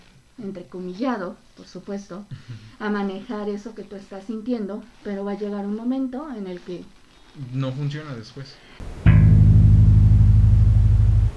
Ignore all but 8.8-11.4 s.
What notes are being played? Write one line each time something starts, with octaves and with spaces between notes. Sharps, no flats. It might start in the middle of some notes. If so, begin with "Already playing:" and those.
G#1 E2 A#2